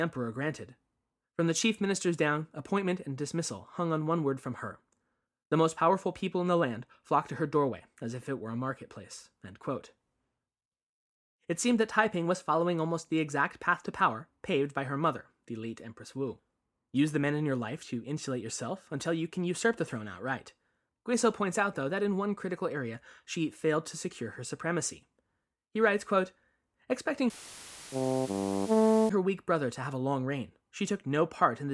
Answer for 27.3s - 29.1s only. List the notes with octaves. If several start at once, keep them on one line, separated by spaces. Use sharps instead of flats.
C3
G2
A3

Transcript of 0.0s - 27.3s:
emperor granted. From the chief ministers down, appointment and dismissal hung on one word from her. The most powerful people in the land flocked to her doorway as if it were a marketplace. It seemed that Taiping was following almost the exact path to power paved by her mother, the late Empress Wu. Use the men in your life to insulate yourself until you can usurp the throne outright. Guisso points out, though, that in one critical area she failed to secure her supremacy. He writes, quote, Expecting